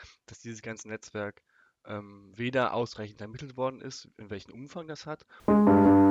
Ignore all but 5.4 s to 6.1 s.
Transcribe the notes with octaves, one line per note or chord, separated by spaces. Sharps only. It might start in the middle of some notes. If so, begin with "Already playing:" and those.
G#3
G2
G2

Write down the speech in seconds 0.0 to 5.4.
dass dieses ganze Netzwerk ähm, weder ausreichend ermittelt worden ist, in welchem Umfang das hat,